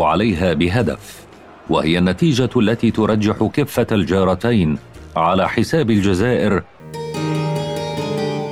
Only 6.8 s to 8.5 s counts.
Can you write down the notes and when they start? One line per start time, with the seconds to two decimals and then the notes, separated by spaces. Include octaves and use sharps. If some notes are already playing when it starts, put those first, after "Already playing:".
Already playing: D#2
6.94 A#4
7.14 D#3 G3 G#4
7.35 G#4
7.55 D#2 G#4
7.76 A#4
7.97 D3 G#3 G#4
8.17 G4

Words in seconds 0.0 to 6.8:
عليها بهدف وهي النتيجة التي ترجح كفة الجارتين على حساب الجزائر